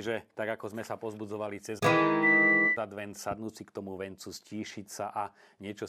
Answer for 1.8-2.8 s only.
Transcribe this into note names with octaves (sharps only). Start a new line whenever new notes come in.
D#3 E3 G#3
B6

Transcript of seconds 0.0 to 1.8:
že tak ako sme sa pozbudzovali cez